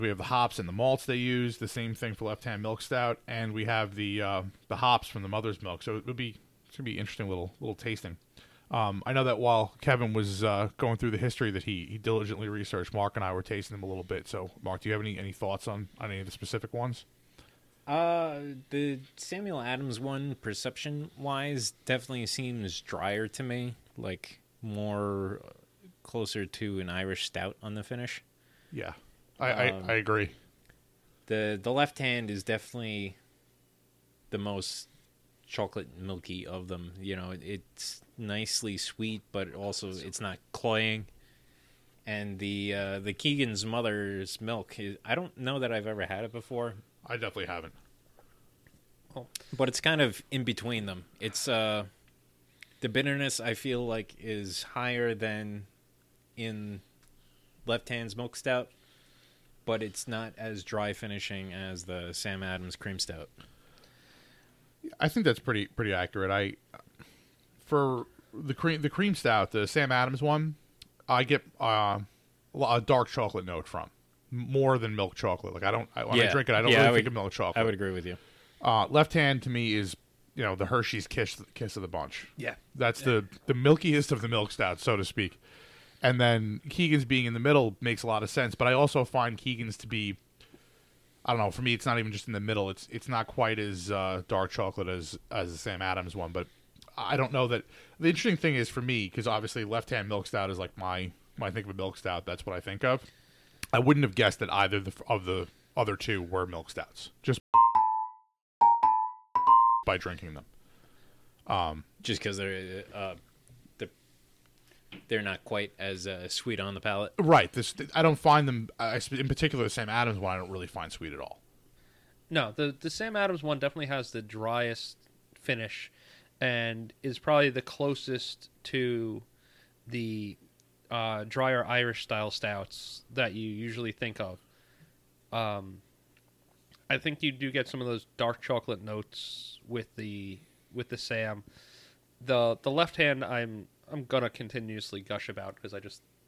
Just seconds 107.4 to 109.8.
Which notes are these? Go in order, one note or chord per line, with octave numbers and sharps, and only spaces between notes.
A#5 C6
A5 B5
G#5 A#5
A5 B5
B5
A#5 C6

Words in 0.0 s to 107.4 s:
We have the hops and the malts they use. The same thing for Left Hand Milk Stout, and we have the uh, the hops from the Mother's Milk. So it would be it's gonna be interesting little little tasting. Um, I know that while Kevin was uh, going through the history that he, he diligently researched, Mark and I were tasting them a little bit. So, Mark, do you have any, any thoughts on, on any of the specific ones? Uh, the Samuel Adams one, perception wise, definitely seems drier to me. Like more closer to an Irish stout on the finish. Yeah, I, Um, I, I agree. The the left hand is definitely the most chocolate milky of them. You know, it's nicely sweet, but also it's not cloying. And the uh, the Keegan's mother's milk, is, I don't know that I've ever had it before, I definitely haven't. but it's kind of in between them. It's uh, the bitterness I feel like is higher than in left hand's milk stout, but it's not as dry finishing as the Sam Adams cream stout. I think that's pretty pretty accurate. I for the cream the cream stout, the Sam Adams one, I get uh, a dark chocolate note from more than milk chocolate. Like I don't I, when I drink it, I don't Yeah, really I would- think of milk chocolate. I would agree with you. Uh, left hand to me is you know the Hershey's kiss kiss of the bunch. Yeah. That's the the milkiest of the milk stouts, so to speak. And then Keegan's being in the middle makes a lot of sense, but I also find Keegan's to be I don't know, for me it's not even just in the middle. It's it's not quite as uh, dark chocolate as as the Sam Adams one, but I don't know that the interesting thing is for me because obviously left hand milk stout is like my when I think of a milk stout, that's what I think of. I wouldn't have guessed that either the, of the other two were milk stouts just